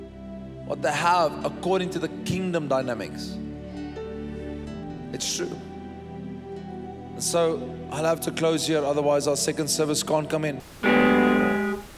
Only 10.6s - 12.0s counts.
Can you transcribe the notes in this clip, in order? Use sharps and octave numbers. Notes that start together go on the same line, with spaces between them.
D2 F#3 G#3 B3 G4 G#4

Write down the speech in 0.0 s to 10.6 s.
what they have according to the kingdom dynamics. It's true. So I'll have to close here, otherwise, our second service can't come in.